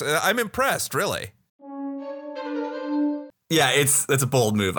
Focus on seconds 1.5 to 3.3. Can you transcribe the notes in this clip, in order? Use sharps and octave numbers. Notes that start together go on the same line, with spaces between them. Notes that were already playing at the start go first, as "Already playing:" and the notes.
C#4
D4 C#5
D4 C5
B4
A#4
B4
D4 C5